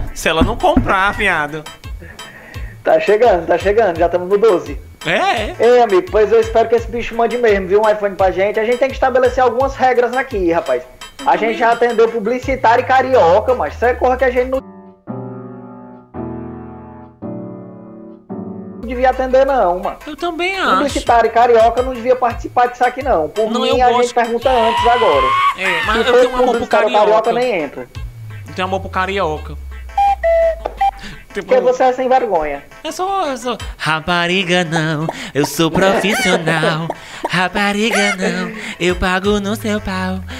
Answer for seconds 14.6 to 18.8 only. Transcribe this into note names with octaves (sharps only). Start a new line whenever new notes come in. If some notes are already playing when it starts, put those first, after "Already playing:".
Already playing: G2 F#3
B1 B2 G3 C4
E2 B2 A3 E4
B1 A2 F#3 A3 D4
A1 G2 F#3 A3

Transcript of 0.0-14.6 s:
Se ela não comprar, viado. Tá chegando, tá chegando, já estamos no 12. É, Ei, amigo, pois eu espero que esse bicho mande mesmo, viu? Um iPhone pra gente. A gente tem que estabelecer algumas regras aqui, rapaz. A gente já atendeu publicitário e carioca, mas isso é coisa que a gente não